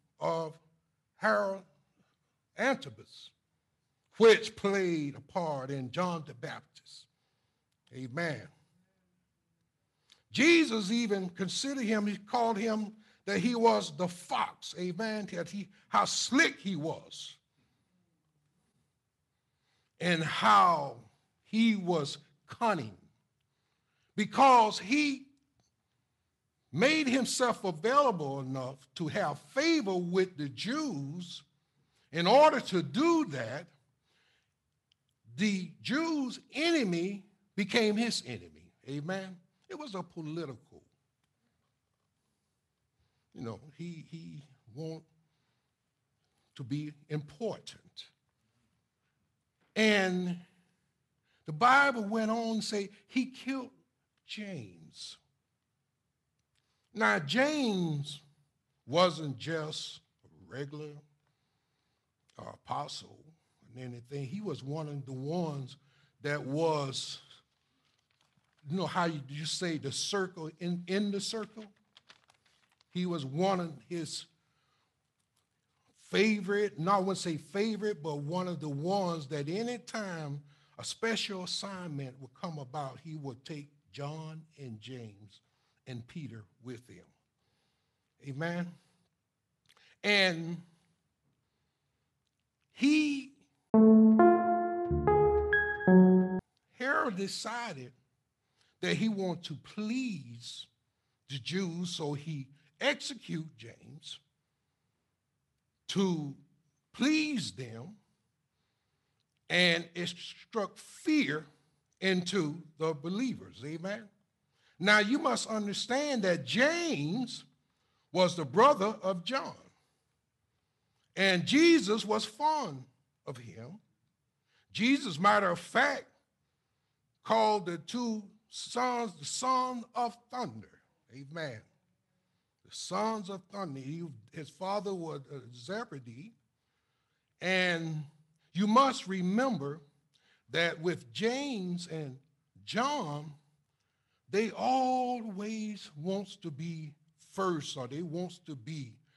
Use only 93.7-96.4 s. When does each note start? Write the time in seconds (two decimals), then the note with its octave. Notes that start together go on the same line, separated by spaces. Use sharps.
93.74 A3
94.19 F4
94.91 D2
95.07 G#4
95.53 G#6
95.88 F#3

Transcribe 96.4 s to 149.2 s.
Herod decided that he wanted to please the Jews, so he execute James to please them, and it struck fear into the believers. Amen. Now you must understand that James was the brother of John. And Jesus was fond of him. Jesus, matter of fact, called the two sons the son of thunder. Amen. The sons of thunder. He, his father was uh, Zebedee. And you must remember that with James and John, they always wants to be first or they wants to be